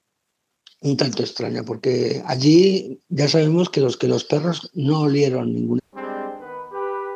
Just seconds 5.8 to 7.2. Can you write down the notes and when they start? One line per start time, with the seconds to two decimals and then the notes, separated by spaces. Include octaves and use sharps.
5.94 G3 G#3 C4 D4
6.39 D#3 B3 B4
6.72 G4 B4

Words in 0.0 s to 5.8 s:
un tanto extraña, porque allí ya sabemos que los, que los perros no olieron ningún